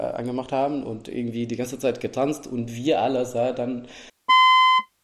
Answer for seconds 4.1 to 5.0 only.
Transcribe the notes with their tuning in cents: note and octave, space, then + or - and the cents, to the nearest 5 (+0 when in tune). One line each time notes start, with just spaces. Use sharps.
C6 -30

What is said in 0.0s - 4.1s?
angemacht haben und irgendwie die ganze Zeit getanzt und wir alle sah dann